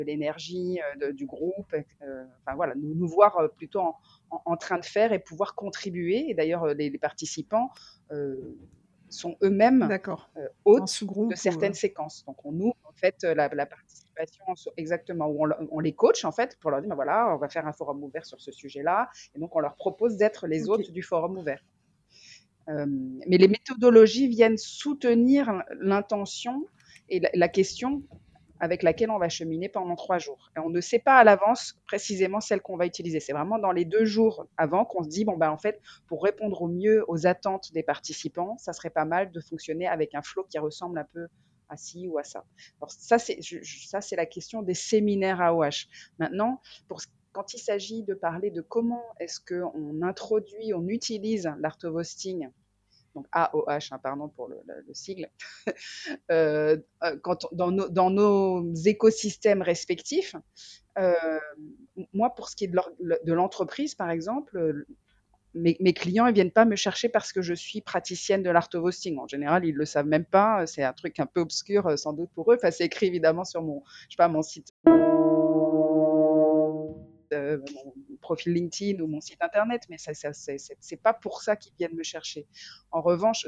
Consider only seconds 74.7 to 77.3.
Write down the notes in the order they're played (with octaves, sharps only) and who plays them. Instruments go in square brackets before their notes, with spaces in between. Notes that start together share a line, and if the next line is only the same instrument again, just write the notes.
[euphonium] D#3 [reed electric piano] E4